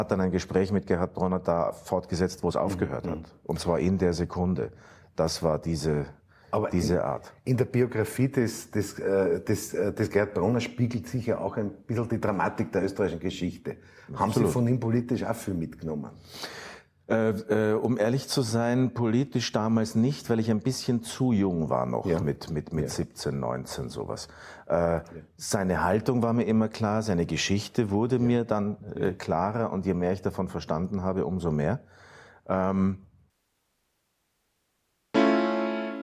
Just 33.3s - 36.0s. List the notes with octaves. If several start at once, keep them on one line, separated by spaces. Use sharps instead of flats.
A3 C#4 E4 F4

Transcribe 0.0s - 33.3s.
hat dann ein Gespräch mit Gerhard Bronner da fortgesetzt, wo es aufgehört mhm. hat. Und zwar in der Sekunde. Das war diese, Aber diese in, Art. In der Biografie des, des, äh, des, äh, des Gerhard Bronner spiegelt sich ja auch ein bisschen die Dramatik der österreichischen Geschichte. Absolut. Haben Sie von ihm politisch auch viel mitgenommen? Äh, äh, um ehrlich zu sein, politisch damals nicht, weil ich ein bisschen zu jung war noch ja. mit, mit, mit ja. 17, 19 sowas. Äh, ja. Seine Haltung war mir immer klar, seine Geschichte wurde mir dann äh, klarer und je mehr ich davon verstanden habe, umso mehr. Ähm,